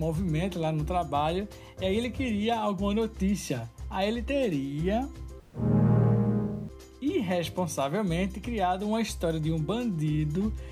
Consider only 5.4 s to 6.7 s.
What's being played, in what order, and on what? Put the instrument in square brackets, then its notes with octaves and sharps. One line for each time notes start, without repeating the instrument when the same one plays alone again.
[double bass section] A#1 D#2 D#3 G3 G#3